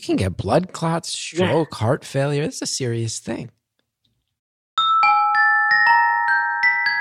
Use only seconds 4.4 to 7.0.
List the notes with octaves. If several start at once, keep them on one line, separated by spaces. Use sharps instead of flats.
E6
G#5
A6
A#6
A#5
G6
B6
G#6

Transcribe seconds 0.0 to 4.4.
can get blood clots, stroke, yeah. heart failure. It's a serious thing.